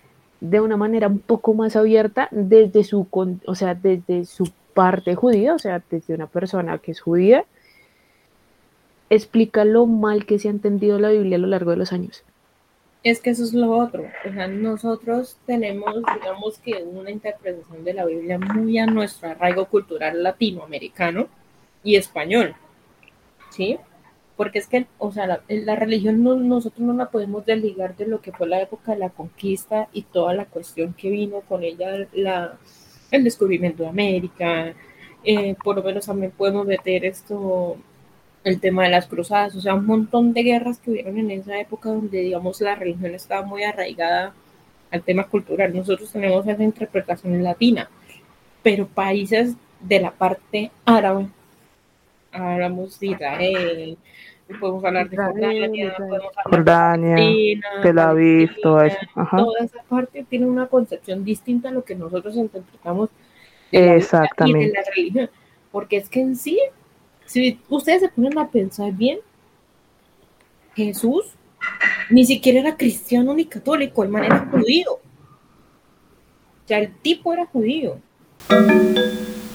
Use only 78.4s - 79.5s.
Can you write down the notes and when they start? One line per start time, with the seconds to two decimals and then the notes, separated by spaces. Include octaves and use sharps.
78.50 F#3 G#3 A3 G4 B4 D#5
78.69 D4 F#4
78.96 B4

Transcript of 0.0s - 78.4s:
de una manera un poco más abierta desde su, o sea, desde su parte judía, o sea, desde una persona que es judía, explica lo mal que se ha entendido la Biblia a lo largo de los años. Es que eso es lo otro. O sea, nosotros tenemos, digamos que una interpretación de la Biblia muy a nuestro arraigo cultural latinoamericano y español. ¿Sí? Porque es que, o sea, la, religión no, nosotros no la podemos desligar de lo que fue la época de la conquista y toda la cuestión que vino con ella, la, el descubrimiento de América. Eh, por lo menos también podemos meter esto, el tema de las cruzadas, o sea, un montón de guerras que hubieron en esa época donde, digamos, la religión estaba muy arraigada al tema cultural. Nosotros tenemos esa interpretación latina, pero países de la parte árabe, hablamos de Israel, podemos hablar de Jordania, podemos hablar Jordania, de Palestina, Tel Aviv. Ajá. toda esa parte tiene una concepción distinta a lo que nosotros interpretamos de la Biblia y de Exactamente. la religión. Porque es que en sí, si ustedes se ponen a pensar bien, Jesús ni siquiera era cristiano ni católico, el man era judío. O sea, el tipo era judío.